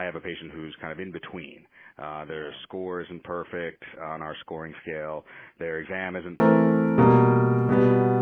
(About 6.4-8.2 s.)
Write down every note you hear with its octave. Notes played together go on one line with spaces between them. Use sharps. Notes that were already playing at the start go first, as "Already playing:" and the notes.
Already playing: E3 A3 C4 A#4
B2 G3 A#3
B2 G3 B3